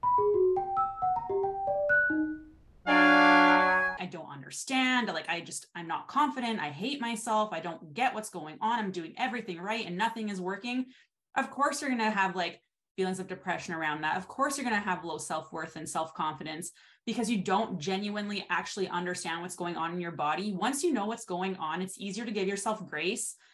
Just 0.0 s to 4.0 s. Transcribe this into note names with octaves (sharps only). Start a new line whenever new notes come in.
B5
G#4
F#4
G5
E6
F#5
A#5
G4
G5
D5
F#6
D#4
F#3 D4 F5 G#5